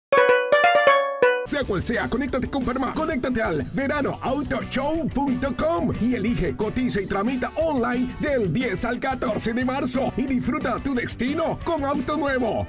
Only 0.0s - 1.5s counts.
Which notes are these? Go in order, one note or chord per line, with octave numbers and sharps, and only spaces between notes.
C#5
B4
B4
D5
F5
D5
C#5
B4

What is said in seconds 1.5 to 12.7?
Sea cual sea, conéctate con Panamá. Conéctate al veranoautoshow.com y elige, cotiza y tramita online del 10 al 14 de marzo y disfruta tu destino con auto nuevo.